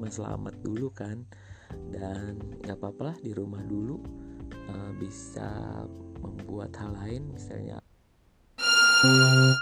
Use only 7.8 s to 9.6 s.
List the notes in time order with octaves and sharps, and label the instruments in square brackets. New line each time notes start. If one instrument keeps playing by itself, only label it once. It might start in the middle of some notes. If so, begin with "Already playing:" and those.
[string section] F6
[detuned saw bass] C3